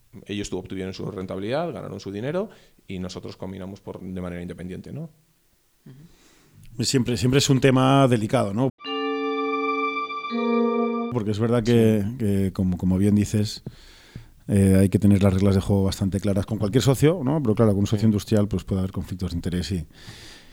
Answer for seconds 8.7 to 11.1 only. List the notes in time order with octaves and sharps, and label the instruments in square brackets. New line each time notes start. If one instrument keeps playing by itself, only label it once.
[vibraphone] C#4 A4 G5 [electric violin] D6
[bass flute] A#3 [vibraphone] G#4 A#4 B4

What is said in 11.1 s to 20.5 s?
Porque es verdad que, como, como bien dices, eh, hay que tener las reglas de juego bastante claras con cualquier socio, ¿no? Pero claro, con un socio industrial pues puede haber conflictos de interés y,